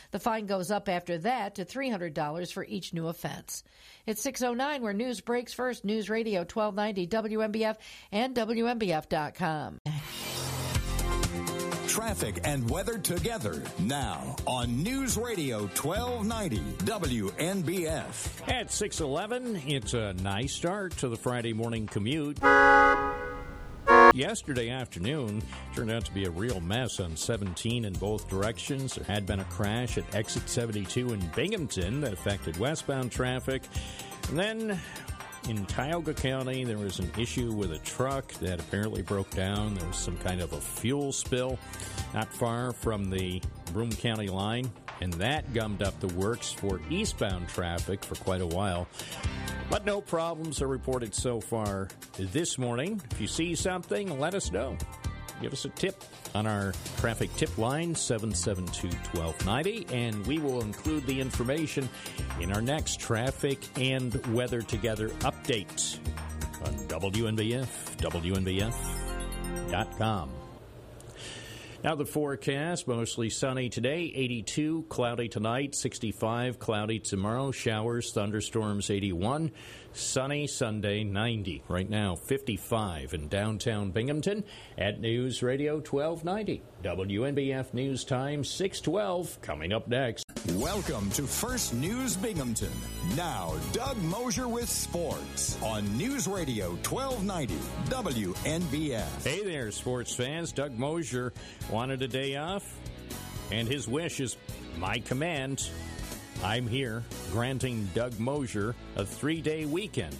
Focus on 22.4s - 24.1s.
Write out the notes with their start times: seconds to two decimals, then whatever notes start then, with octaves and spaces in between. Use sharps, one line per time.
22.42 C#4 G#4 B4
23.87 B3 F4 A#4 C#5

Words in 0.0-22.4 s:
The fine goes up after that to $300 for each new offense. It's 609 where news breaks first. News Radio 1290 WNBF and WNBF.com. Traffic and weather together now on News Radio 1290 WNBF. At 611, it's a nice start to the Friday morning commute.